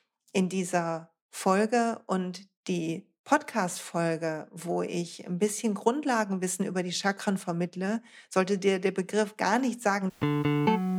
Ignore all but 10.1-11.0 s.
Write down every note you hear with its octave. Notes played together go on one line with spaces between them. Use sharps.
D3
D3
F#3 A3 A4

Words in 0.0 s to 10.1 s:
in dieser Folge und die Podcast-Folge, wo ich ein bisschen Grundlagenwissen über die Chakren vermittle, sollte dir der Begriff gar nicht sagen.